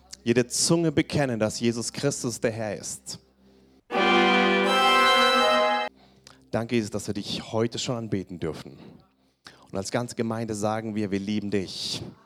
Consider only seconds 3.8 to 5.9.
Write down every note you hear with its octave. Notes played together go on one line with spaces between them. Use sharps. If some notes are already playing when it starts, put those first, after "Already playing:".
G3 B3 F4
B3 G4 C5 E6 G6
D#5 G#5 C6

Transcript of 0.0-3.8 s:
jede Zunge bekennen, dass Jesus Christus der Herr ist.